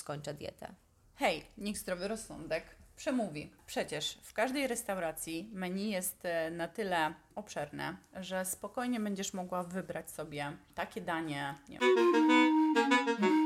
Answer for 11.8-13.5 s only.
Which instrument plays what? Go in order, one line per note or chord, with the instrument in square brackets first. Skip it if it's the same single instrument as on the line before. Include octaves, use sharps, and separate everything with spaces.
[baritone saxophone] B3 [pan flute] F#4
[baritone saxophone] A#3 [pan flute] F4
[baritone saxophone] A#3 [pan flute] D#4
[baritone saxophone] B3
[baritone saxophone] A#3 [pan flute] C#4
[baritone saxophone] B3 [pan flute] C#4
[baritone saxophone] A#3
[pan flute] G#3
[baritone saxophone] F#3
[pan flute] D#4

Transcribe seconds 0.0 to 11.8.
skończę dietę. Hej, niech zdrowy rozsądek przemówi. Przecież w każdej restauracji menu jest e, na tyle obszerne, że spokojnie będziesz mogła wybrać sobie takie danie, nie